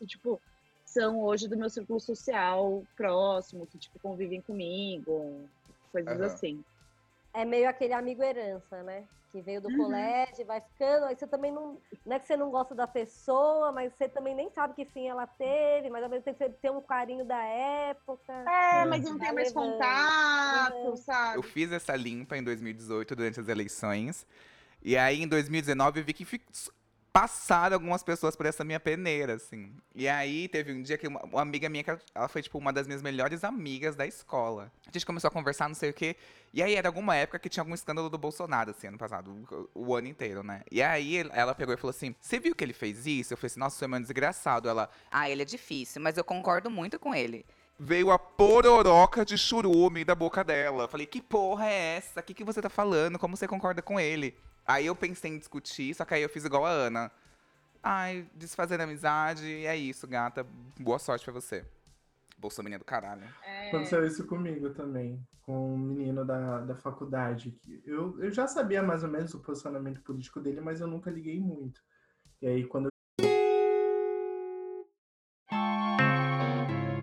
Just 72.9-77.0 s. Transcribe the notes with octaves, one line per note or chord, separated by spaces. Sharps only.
F#4 G#4
G#3 F4 G5 A5 C6 C#6 E6
C#3 C4 E7
B3 A#4 C#5
G#2 E4 F4 C#5